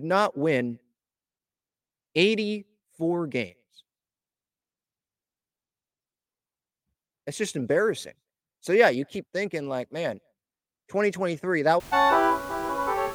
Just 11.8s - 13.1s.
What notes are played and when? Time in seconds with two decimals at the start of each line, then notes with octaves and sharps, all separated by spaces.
11.92 C#4 F#5 A5
12.11 E4 G4 B4
12.29 C#4
12.49 E4 G4
12.67 C#4 B4
12.78 B4
12.86 G4 A4
12.97 A4 C#5